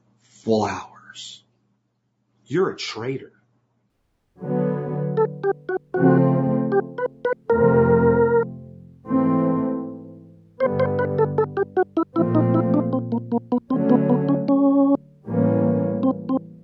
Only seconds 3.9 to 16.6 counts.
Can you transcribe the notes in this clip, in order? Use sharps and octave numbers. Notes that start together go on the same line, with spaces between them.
D3 F#3 B3
A4
G4
F#4
C#3 F3 A3 C4 F#4
G4
B4
B4
F2 C3 F3 A3 C4 A#4
G#2 E3 A3 C4
G2 D3 G3 B3 C5
C5
B4
A4
A4
G4
F#4
E4
A#2 F3 A3 C4 E4
D#4
E4
D4
C4
A#3
A#3
B3
D3 F#3 A3 C4 C#4
B3
B3
C#4
C#4
A2 E3 G3 A#3 C#4
C4
C4